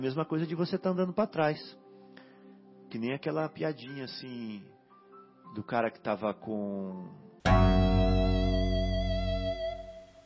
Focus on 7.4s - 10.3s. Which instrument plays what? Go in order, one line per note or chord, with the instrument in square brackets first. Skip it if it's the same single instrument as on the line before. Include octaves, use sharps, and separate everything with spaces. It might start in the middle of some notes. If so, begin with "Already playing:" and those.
[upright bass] D1 G1 [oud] F#2 [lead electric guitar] E5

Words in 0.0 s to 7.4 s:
mesma coisa de você estar tá andando para trás. Que nem aquela piadinha assim do cara que estava com